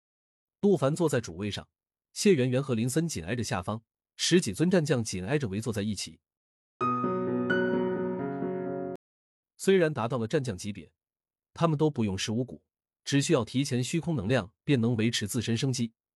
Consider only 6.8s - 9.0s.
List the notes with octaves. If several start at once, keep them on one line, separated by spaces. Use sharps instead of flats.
B2 D#6
F#3
B2
F#3 F#6
F#3
F#3
C#3
F#3
C#3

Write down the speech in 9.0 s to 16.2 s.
虽然达到了战将级别，他们都不用食五谷，只需要提前虚空能量便能维持自身生机，